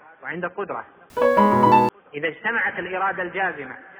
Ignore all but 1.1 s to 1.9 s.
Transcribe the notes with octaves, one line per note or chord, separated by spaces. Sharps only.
B4
B3 C#5
G#3 B5
B2 B5
B2 B5
A5